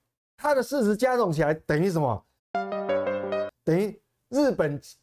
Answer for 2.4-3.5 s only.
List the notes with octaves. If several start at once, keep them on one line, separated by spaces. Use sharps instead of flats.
G3 F5
G3 D#5
G2 C#5
G2 C5
G3
D#5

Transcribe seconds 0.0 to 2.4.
它的市值加总起来等于什么？